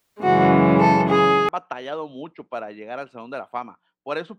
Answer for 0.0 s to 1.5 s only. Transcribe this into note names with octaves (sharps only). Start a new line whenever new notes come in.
F#2 C#3 E3 G#3 F#4
A4
G#4